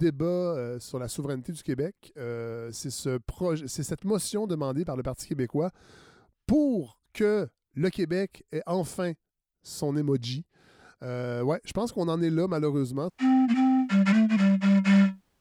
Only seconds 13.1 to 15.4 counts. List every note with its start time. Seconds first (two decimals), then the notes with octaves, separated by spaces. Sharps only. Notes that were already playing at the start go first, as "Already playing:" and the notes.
13.20 C4
13.48 A#3
13.55 C4
13.90 G3
14.06 G3
14.14 A3
14.29 A3
14.38 G3
14.61 G3
14.85 G3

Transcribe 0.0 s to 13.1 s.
débat sur la souveraineté du Québec. c'est ce projet, c'est cette motion demandée par le Parti québécois pour que le Québec ait enfin son emoji. Euh, ouais, je pense qu'on en est là, malheureusement.